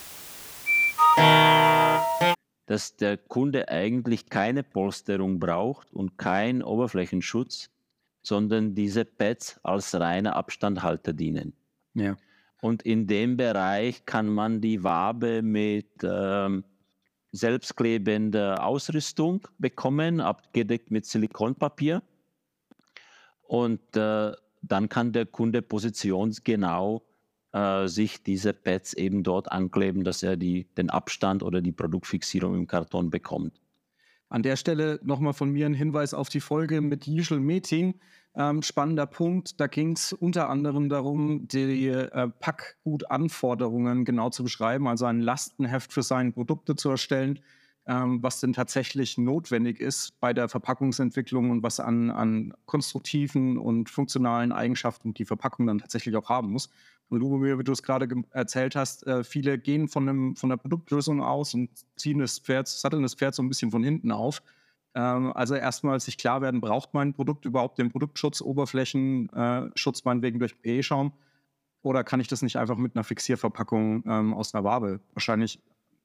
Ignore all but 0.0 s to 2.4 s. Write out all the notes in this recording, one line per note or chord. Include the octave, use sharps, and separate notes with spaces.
D7
A#5 D#6
B2 D#3 E5
F3